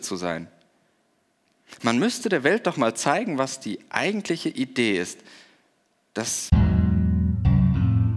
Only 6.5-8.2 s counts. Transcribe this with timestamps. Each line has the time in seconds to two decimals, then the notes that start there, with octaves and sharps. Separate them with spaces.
6.52 E2 G#2 B2 F#3
7.45 C2 F#2
7.74 F2 A2